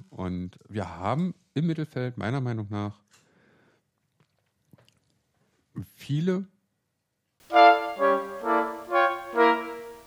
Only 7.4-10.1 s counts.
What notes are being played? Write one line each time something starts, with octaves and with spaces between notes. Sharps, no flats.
E4 A4 D5 F5
G3 C#4 G4 C#5
A#3 E4 A4 D5
F4 C#5 G5
A#3 E4 A#4